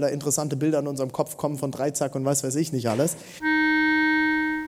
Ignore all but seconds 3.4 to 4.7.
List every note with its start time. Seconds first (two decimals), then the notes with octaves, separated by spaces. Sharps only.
3.42 D#4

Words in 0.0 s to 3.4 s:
da interessante Bilder in unserem Kopf kommen von Dreizack und was weiß ich nicht alles.